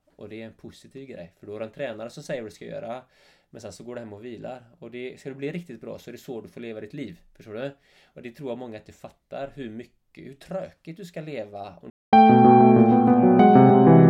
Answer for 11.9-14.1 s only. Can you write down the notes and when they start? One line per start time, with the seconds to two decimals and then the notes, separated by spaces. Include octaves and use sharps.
12.13 A3 G5
12.29 B2
12.44 B2
12.60 A3
12.76 A#2
12.91 B3
13.07 B3
13.23 F#3
13.39 G#3 F#5
13.55 C3
13.70 C3
13.87 E3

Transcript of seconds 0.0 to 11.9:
Och det är en positiv grej. För då har en tränare som säger vad du ska göra. Men sen så går du hem och vilar. Och det, ska du bli riktigt bra så är det så du får leva ditt liv. Förstår du? Och det tror jag många inte fattar hur mycket, hur tråkigt du ska leva om